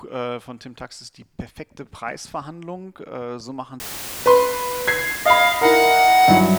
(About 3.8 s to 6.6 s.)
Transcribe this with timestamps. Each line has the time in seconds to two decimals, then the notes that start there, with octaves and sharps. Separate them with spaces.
4.26 B4 C6
4.88 G#6 C7
5.25 D#5 F5 B5
5.61 E4 A#4 F#5
6.28 G2 F#3 E4